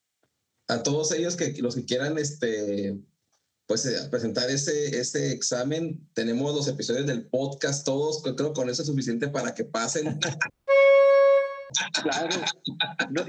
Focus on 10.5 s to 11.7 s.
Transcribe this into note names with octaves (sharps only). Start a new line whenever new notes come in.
C#5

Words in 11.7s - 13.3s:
claro.